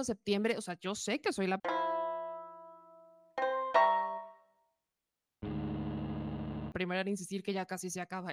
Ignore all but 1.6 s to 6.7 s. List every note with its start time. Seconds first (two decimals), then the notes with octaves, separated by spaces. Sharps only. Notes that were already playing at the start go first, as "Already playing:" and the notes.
1.65 F3 E4
3.38 C4 C5
3.74 G3 E5 A#5 C#6
5.43 D2 G#2